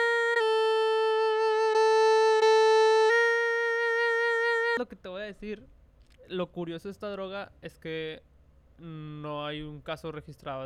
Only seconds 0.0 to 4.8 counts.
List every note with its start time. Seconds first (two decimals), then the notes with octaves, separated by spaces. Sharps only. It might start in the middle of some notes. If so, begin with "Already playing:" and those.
Already playing: A#4
0.36 A#4
0.40 A4
1.75 A4
2.42 A4
3.10 A#4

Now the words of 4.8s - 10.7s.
lo que te voy a decir. Lo curioso de esta droga es que no hay un caso registrado